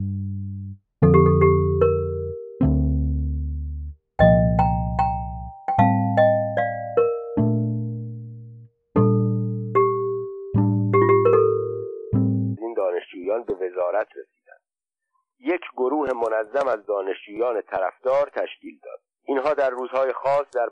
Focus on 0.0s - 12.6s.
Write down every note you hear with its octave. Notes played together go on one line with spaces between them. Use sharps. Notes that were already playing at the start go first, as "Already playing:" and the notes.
Already playing: G2
F2 D3 F3 C4 A4
G4
A4
G4
A#4
D2 D3 A3 C4
C2 A#2 F3 A#3 D#5 G5
G5 A#5
G5 A#5
G5
A2 G3 C4 F5 A5
D#5 G5
D5 F5
A#4
A#2 A3 D4
A#2 G3 D4 A4
G4
A2 G3 D4
G4
F4
G4
A#4
A4
A2 G3 C4